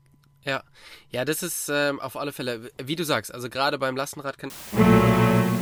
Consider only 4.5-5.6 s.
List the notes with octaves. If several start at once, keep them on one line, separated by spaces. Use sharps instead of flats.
B1 A#2 F#3 A3